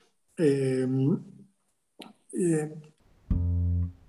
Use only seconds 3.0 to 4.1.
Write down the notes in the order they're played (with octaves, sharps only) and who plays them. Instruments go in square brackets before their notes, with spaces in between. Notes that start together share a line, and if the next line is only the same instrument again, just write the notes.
[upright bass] F2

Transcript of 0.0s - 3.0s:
Eh, eh,